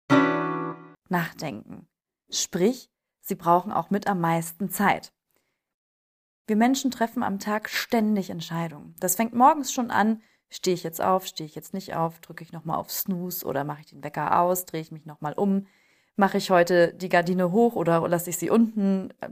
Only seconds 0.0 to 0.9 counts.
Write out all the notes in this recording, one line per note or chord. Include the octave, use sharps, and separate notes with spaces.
E3 C#4 D4 F#4 B4 D5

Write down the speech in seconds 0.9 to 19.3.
Nachdenken. Sprich, sie brauchen auch mit am meisten Zeit. Wir Menschen treffen am Tag ständig Entscheidungen. Das fängt morgens schon an. Stehe ich jetzt auf, stehe ich jetzt nicht auf, drücke ich nochmal auf Snooze oder mache ich den Wecker aus, drehe ich mich nochmal um, mache ich heute die Gardine hoch oder lasse ich sie unten,